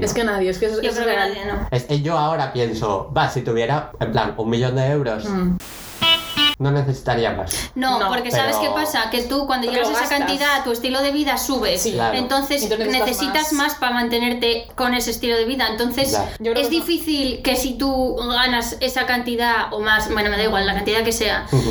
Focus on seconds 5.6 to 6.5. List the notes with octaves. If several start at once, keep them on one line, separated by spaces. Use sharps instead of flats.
E4
D4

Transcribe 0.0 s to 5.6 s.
¿no? Es que nadie, es que es, Yo es creo que real. nadie, ¿no? Es que yo ahora pienso, va, si tuviera, en plan, un millón de euros, Mm.